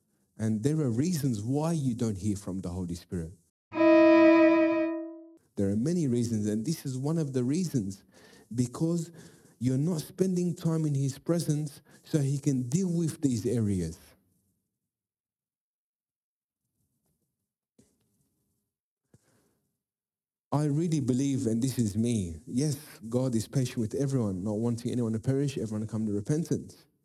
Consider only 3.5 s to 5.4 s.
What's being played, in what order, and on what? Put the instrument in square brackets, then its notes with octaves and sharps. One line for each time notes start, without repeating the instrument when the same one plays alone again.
[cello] E4 D#5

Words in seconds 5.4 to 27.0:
There are many reasons, and this is one of the reasons because you're not spending time in His presence so He can deal with these areas. I really believe, and this is me, yes, God is patient with everyone, not wanting anyone to perish, everyone to come to repentance.